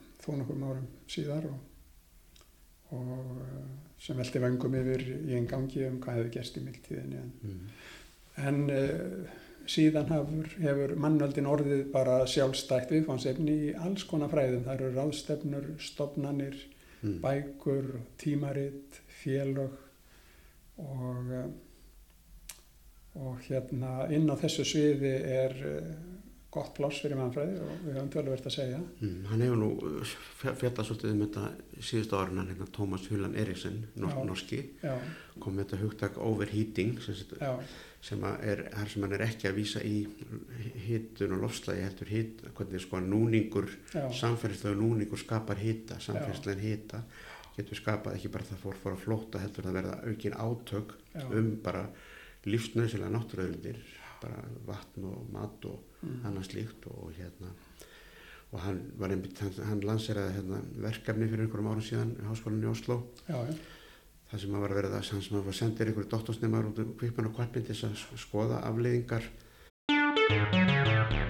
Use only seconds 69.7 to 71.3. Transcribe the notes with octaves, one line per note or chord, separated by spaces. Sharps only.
D4
A4
G#2
F#3
C#3
A2
D1